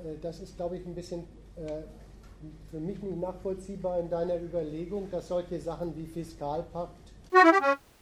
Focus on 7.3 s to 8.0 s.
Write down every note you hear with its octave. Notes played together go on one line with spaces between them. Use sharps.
F#4
E4
G4
C#4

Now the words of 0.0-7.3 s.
das ist, glaube ich, ein bisschen äh, für mich nicht nachvollziehbar in deiner Überlegung, dass solche Sachen wie Fiskalpakt